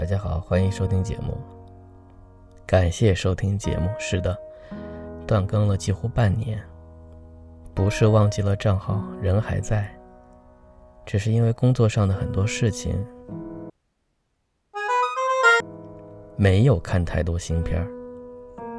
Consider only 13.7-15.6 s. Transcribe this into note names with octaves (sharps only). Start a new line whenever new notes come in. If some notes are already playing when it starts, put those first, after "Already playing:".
G#4
B4
D#6
C5
C5
A#4 F5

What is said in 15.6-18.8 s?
没有看太多新片儿，